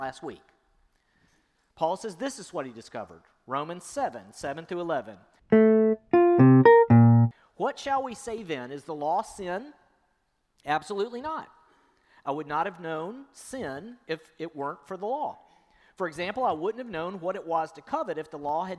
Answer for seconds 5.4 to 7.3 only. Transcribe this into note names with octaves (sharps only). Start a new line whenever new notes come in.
A3
F4
C3
A#4
A#2